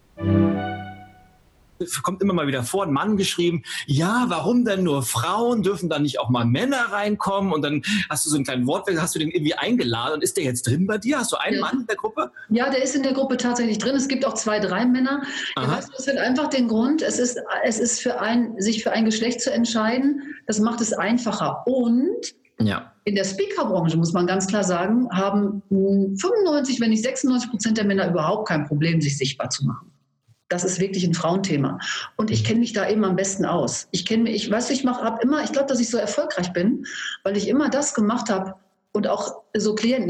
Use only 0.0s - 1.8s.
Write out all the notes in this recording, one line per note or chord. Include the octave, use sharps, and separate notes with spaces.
G2 E3 D5
F#5